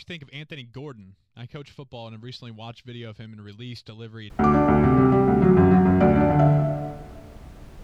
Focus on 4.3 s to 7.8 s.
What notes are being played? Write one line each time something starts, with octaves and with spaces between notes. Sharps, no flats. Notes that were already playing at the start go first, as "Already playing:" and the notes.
D2 D6
D4
D2
C3
G3
G3
D2
F#3
F#2
F#3
F#2
D2 D5
D4 D5
D3
E5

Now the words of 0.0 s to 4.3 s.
you think of Anthony Gordon. I coach football and have recently watched video of him in release, delivery,